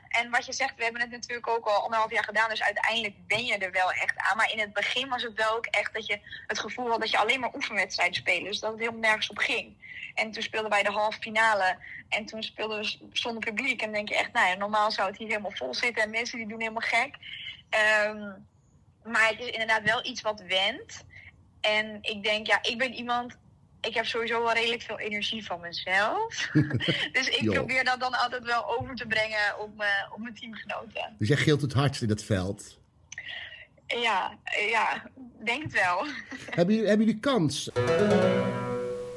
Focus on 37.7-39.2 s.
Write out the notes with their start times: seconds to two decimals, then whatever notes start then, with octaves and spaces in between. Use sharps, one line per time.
37.76 B2
37.87 E3
37.99 G#3
38.10 F#3
38.22 B2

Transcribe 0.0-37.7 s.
En wat je zegt, we hebben het natuurlijk ook al anderhalf jaar gedaan. Dus uiteindelijk ben je er wel echt aan. Maar in het begin was het wel ook echt dat je het gevoel had dat je alleen maar oefenwedstrijden speelde. Dus dat het helemaal nergens op ging. En toen speelden wij de halve finale. En toen speelden we zonder publiek. En dan denk je echt, nou ja, normaal zou het hier helemaal vol zitten. En mensen die doen helemaal gek. Ehm, maar het is inderdaad wel iets wat wendt. En ik denk, ja, ik ben iemand. Ik heb sowieso wel redelijk veel energie van mezelf. dus ik probeer dat dan altijd wel over te brengen op, mijn- op mijn teamgenoten. Dus jij gilt het hardst in het veld. Ja, ja, denk het wel. hebben, jullie, hebben jullie kans?